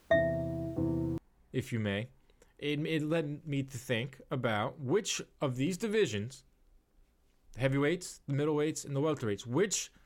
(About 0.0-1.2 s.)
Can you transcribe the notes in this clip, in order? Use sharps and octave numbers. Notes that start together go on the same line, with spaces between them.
E2 C3 E3 E5
E2 C3 E3